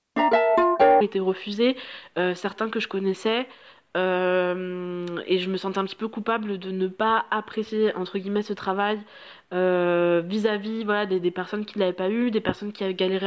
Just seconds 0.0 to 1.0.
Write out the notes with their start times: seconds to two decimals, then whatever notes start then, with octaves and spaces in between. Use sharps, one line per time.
0.16 D4 E5 A#5
0.31 A#4 E5 A5
0.57 F4
0.79 D4 A#4 C#5 G5